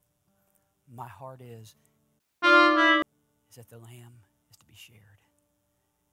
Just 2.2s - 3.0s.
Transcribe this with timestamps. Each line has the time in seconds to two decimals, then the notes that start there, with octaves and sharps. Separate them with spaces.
2.43 D#4 F4 D5 D6
2.77 E4